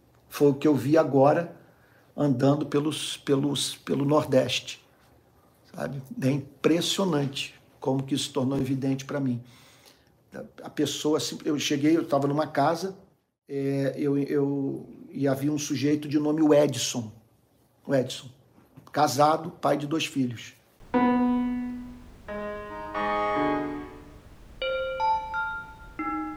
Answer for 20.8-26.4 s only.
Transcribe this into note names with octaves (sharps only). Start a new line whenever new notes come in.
B3
G#3
D#4
G#2 G#4 D#5 C#6
B2 D3
C5
A5
F6
D#4